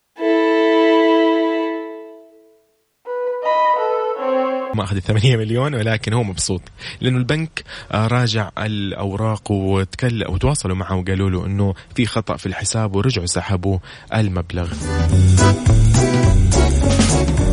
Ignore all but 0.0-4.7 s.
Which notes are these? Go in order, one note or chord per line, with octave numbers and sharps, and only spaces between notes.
E4 A4
B4
D#5 B5
A4 B4
C4 C#5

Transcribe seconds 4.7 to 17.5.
ما أخذ 8 مليون ولكن هو مبسوط لأنه البنك آه، راجع الأوراق وتكلم وتواصلوا معه وقالوا له أنه في خطأ في الحساب ورجعوا سحبوا المبلغ.